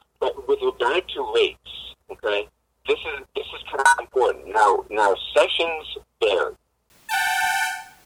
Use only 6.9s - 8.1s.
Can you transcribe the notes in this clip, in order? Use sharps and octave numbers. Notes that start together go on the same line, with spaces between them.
F#5 G5 A5